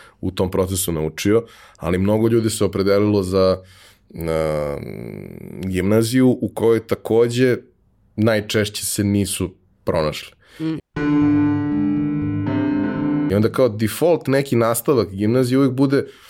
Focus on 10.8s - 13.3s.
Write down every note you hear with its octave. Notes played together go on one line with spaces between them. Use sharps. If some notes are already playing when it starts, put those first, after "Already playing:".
D3 D#3
G#2
D4
G#3
D#3
G#2
C3 D4
G#3
D3
D#3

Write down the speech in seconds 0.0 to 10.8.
u tom procesu naučio, ali mnogo ljudi se opredelilo za na, gimnaziju u kojoj takođe najčešće se nisu pronašli. Mm.